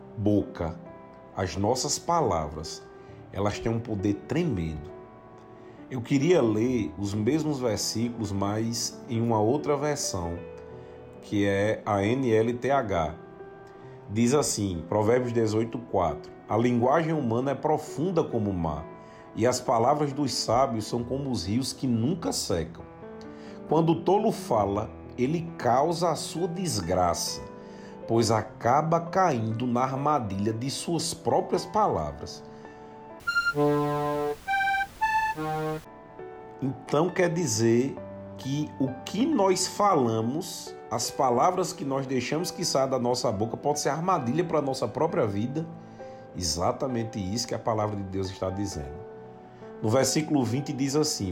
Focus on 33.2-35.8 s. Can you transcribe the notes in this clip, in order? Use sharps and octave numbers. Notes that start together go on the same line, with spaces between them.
F6
D3
G5
A5
D#3